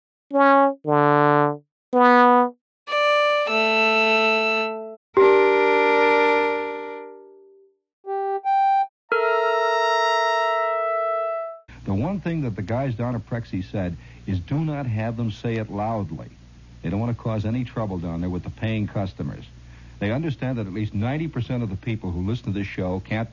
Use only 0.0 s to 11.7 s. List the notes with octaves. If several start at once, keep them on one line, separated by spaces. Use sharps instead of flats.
C#4
D3
B3
D5
A3 E6
D4 G4 A#4
G4
G5
A4 A#4 E5 A#5 F6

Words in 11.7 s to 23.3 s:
The one thing that the guys down at Prexy said is do not have them say it loudly. They don't want to cause any trouble down there with the paying customers. They understand that at least 90% of the people who listen to this show can't